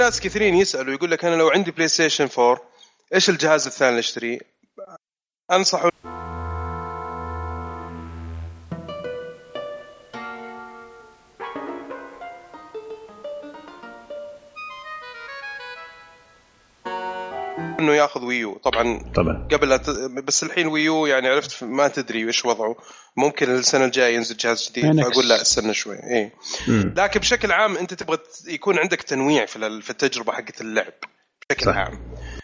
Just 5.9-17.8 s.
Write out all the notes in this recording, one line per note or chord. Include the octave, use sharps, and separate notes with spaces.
E2 B3 F4 A4
E3
D5
B4
D5
A#3 F#4 A4
G4 A#4 G#5 B5 C#6
C#4 D4 G#4 A#4 D#5
F4 A#4 E5
B4 C5
F5
D#4
A4
A4
G#3
D5
D4
D#4
F4
A#3
D5
D#6
C6
D#5
B4
A#4
C#5
G#5
B4
E5
F#3 A#3 A#5
G4 E5 F#5
G2 E3 G5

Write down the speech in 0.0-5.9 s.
ناس كثيرين يسألوا يقول لك أنا لو عندي PlayStation 4 إيش الجهاز الثاني اللي أشتريه؟ أنصحه